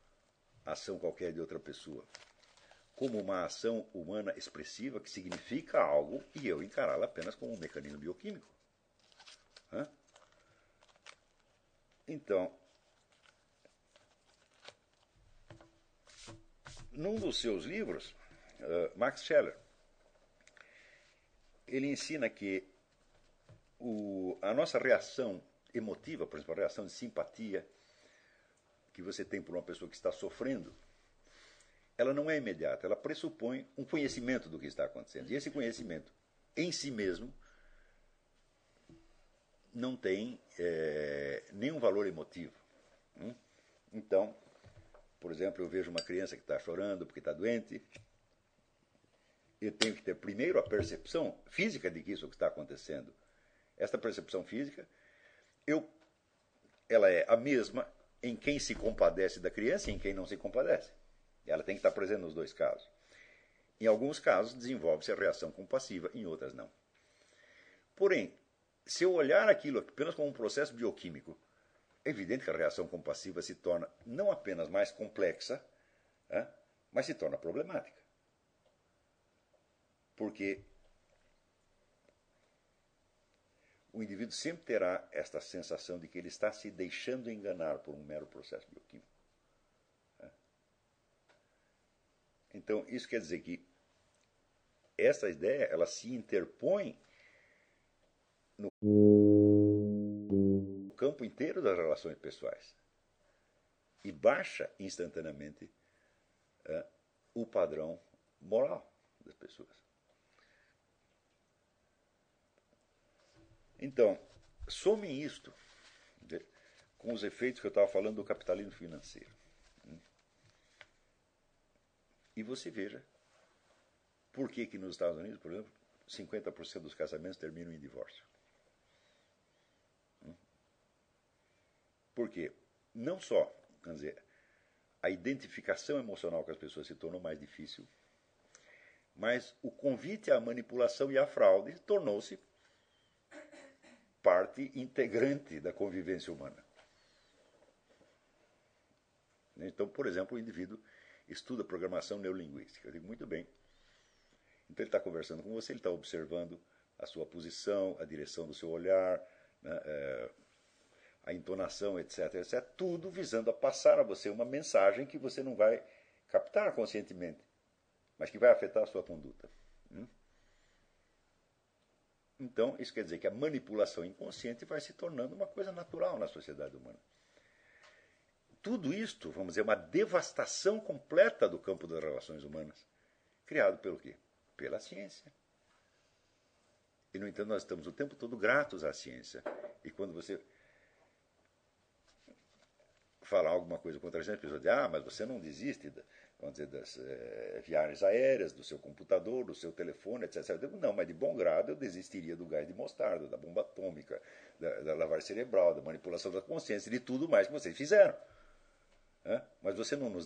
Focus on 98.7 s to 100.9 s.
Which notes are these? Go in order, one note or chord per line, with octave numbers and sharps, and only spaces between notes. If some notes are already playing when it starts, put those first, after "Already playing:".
G#2
G2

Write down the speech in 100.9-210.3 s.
campo inteiro das relações pessoais e baixa instantaneamente é, o padrão moral das pessoas. Então, somem isto com os efeitos que eu estava falando do capitalismo financeiro. E você veja por que, que nos Estados Unidos, por exemplo, 50% dos casamentos terminam em divórcio. Porque não só, quer dizer, a identificação emocional com as pessoas se tornou mais difícil, mas o convite à manipulação e à fraude tornou-se parte integrante da convivência humana. Então, por exemplo, o indivíduo estuda programação neurolinguística. Eu digo, muito bem. Então, ele está conversando com você, ele está observando a sua posição, a direção do seu olhar, né, é, a entonação, etc, etc, tudo visando a passar a você uma mensagem que você não vai captar conscientemente, mas que vai afetar a sua conduta. Hum? Então, isso quer dizer que a manipulação inconsciente vai se tornando uma coisa natural na sociedade humana. Tudo isto, vamos dizer, uma devastação completa do campo das relações humanas, criado pelo quê? Pela ciência. E, no entanto, nós estamos o tempo todo gratos à ciência. E quando você falar alguma coisa contra a gente, a pessoa diz, ah, mas você não desiste vamos dizer, das é, viagens aéreas, do seu computador, do seu telefone, etc. Eu digo, não, mas de bom grado eu desistiria do gás de mostarda, da bomba atômica, da, da lavagem cerebral, da manipulação da consciência, de tudo mais que vocês fizeram. É? Mas você não nos